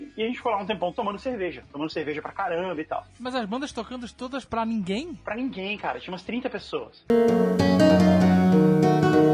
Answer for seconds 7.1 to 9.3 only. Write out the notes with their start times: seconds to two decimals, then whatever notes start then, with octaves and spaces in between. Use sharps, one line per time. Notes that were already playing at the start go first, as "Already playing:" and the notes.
Already playing: A3 A#3
7.28 F#2
7.59 F#2 C#4
7.80 D#4
7.90 F#2
8.00 F4
8.20 F#3 F#4
8.52 D#3
8.82 A3 F#4
9.03 F#4
9.13 D#3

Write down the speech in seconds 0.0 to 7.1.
E a gente ficou lá um tempão tomando cerveja. Tomando cerveja pra caramba e tal. Mas as bandas tocando todas pra ninguém? Pra ninguém, cara. Tinha umas 30 pessoas.